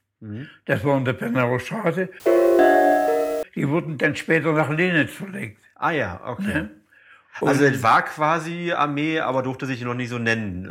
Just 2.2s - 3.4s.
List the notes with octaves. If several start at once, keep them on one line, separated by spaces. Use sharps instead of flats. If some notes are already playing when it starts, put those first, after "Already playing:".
F4 G4 A#4 C5 C#5 E5
D4 D#5 E5 F#5 G#6
A#4 D#5